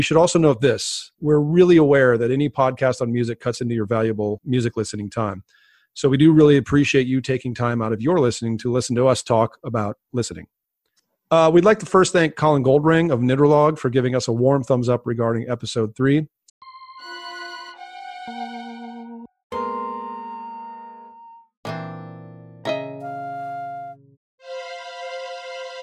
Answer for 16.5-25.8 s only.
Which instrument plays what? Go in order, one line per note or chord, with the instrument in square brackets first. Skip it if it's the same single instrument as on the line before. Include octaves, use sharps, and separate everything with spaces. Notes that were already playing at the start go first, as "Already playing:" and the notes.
[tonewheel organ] C6
[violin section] F4 B5 F#6
F#5 G5
[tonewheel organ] A#3
[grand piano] G#3 A#3 B3 [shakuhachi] A#5 [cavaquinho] C6
[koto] A#2 E3 C4 [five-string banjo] D4
[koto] C#3 [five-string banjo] D#5 E5 A#5
[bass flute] F5
[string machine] C5 F5 B5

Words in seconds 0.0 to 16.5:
should also note this we're really aware that any podcast on music cuts into your valuable music listening time. So we do really appreciate you taking time out of your listening to listen to us talk about listening. Uh, we'd like to first thank Colin Goldring of Nidrolog for giving us a warm thumbs up regarding episode three,